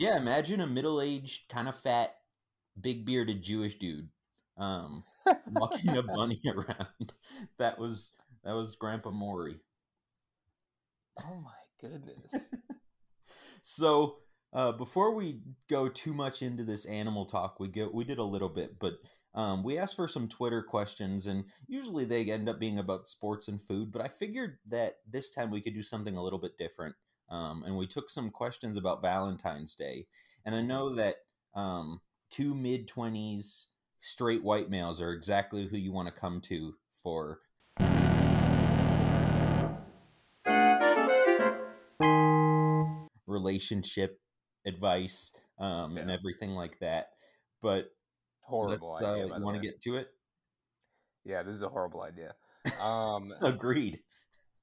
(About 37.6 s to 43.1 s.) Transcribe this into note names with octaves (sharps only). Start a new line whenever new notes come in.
D#1 F#2
C#2 A3 D4 G#4 F#5
D4 D#4 F4 A#4 D5
G#3 A#3 C#4 A4
C5 F#5
F4 G4
C#3 A3 A#3 E4 A#4 C5
D#3 G#5 C6 B6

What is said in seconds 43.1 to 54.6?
relationship advice um, and everything like that. But Horrible Let's, idea. uh, you want to get to it? Yeah, this is a horrible idea. Um, Agreed.